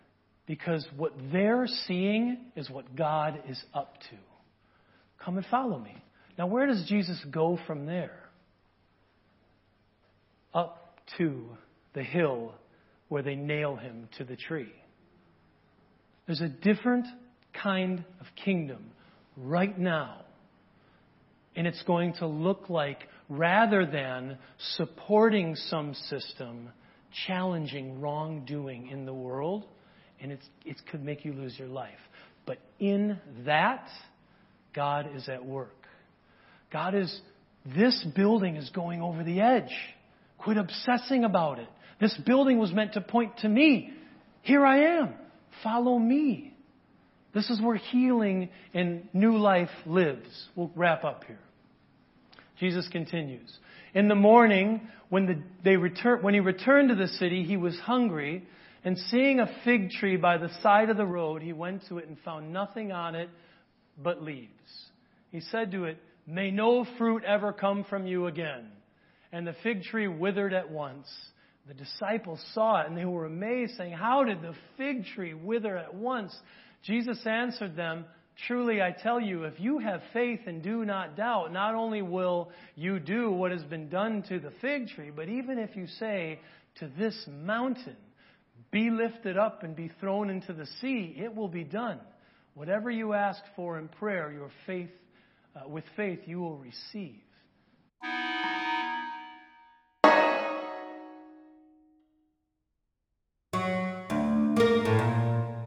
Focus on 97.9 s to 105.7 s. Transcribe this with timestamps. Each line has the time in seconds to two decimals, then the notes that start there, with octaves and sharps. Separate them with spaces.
98.02 B3 D#4 E4
98.44 A#5
100.04 D#4 F#4 C#5 E5 G#5
103.53 F#3
104.10 D2
104.56 A#3 A#4
104.85 A2
104.99 A#2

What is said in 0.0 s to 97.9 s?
Because what they're seeing is what God is up to. Come and follow me. Now, where does Jesus go from there? Up to the hill where they nail him to the tree. There's a different kind of kingdom right now and it's going to look like, rather than supporting some system, challenging wrongdoing in the world, and it could make you lose your life. But in that, God is at work. God is, this building is going over the edge. Quit obsessing about it. This building was meant to point to me. Here I am. Follow me. This is where healing and new life lives. We'll wrap up here. Jesus continues. In the morning, when, the, they return, when he returned to the city, he was hungry, and seeing a fig tree by the side of the road, he went to it and found nothing on it but leaves. He said to it, May no fruit ever come from you again. And the fig tree withered at once. The disciples saw it and they were amazed, saying, How did the fig tree wither at once? Jesus answered them, Truly I tell you, if you have faith and do not doubt, not only will you do what has been done to the fig tree, but even if you say to this mountain, be lifted up and be thrown into the sea, it will be done. Whatever you ask for in prayer, your faith, uh, with faith, you will receive.